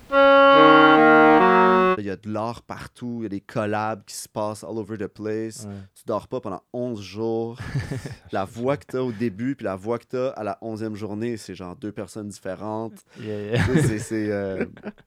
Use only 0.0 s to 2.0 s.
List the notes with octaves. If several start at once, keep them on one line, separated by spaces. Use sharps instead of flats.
C#4
D#3
A#3
F#3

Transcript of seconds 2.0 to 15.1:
Il y a de l'art partout, il y a des collabs qui se passent all over the place. Ouais. Tu dors pas pendant 11 jours. la voix que tu as au début, puis la voix que tu as à la 11e journée, c'est genre deux personnes différentes. Yeah, yeah. Tu sais, c'est, c'est, euh,